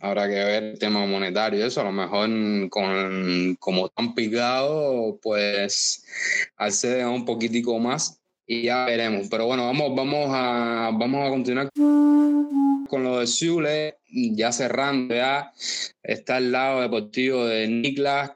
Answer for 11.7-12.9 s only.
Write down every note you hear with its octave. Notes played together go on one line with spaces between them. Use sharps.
D4
C#4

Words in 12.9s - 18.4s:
con lo de Zule, ya cerrando ya. Está el lado deportivo de Niklas,